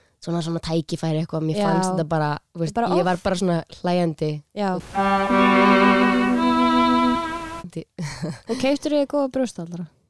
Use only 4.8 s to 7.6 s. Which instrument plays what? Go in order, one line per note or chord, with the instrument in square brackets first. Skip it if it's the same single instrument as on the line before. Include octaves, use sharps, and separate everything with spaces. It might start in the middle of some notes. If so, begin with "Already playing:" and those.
[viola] G3 [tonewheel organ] G5
[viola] G3 F#4 [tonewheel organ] B3
[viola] E4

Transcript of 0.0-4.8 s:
svona svona tækifæri eitthvað, mér Já. fannst þetta bara, veist, Bara ég var bara svona Já.